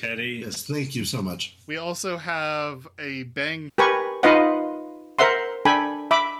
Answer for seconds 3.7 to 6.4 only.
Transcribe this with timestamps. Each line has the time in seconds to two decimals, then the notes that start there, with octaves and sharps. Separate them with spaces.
3.78 G4 A#4 B4 G#5 C#6
4.23 D#4 F4 B4 D#5 F5 F#5
5.19 A#4 C5 E5 F#5 C6
5.65 D4 A4 G5 G#5 B5
6.11 E5 B5 D6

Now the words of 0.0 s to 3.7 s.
Teddy. yes, thank you so much. We also have a bang